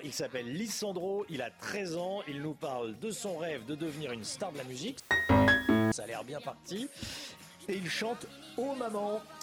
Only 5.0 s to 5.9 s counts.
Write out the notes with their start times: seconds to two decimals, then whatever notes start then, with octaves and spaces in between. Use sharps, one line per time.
5.11 A#6
5.29 G#1
5.48 G#6
5.69 A2